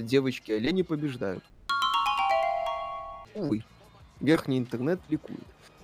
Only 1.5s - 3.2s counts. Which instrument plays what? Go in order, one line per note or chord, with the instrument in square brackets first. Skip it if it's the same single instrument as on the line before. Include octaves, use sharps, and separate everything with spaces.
[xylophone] C#6 F6
C6 E6
A#5 C#6
G#5 C6
G5 A#5
E5 G5
F5
A#5 C#6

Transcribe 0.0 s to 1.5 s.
Девочки-олени побеждают.